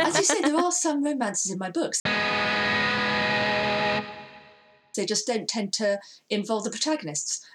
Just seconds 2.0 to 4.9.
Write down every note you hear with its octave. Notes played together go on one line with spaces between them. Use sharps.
G#3 B3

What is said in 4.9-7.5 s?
They just don't tend to involve the protagonists.